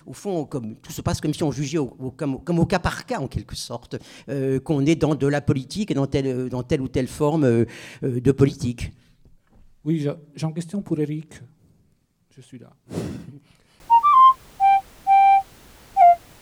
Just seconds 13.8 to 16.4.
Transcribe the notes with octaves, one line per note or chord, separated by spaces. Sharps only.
A#5
D6
C6
G5
G5
G5
F5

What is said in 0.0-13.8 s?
fond, comme, tout se passe comme si on jugeait au, comme, au cas par cas, en quelque sorte, euh, qu'on est dans de la politique et dans telle, ou telle forme euh, euh, de politique. Oui, j'ai une question pour Eric. Je suis là.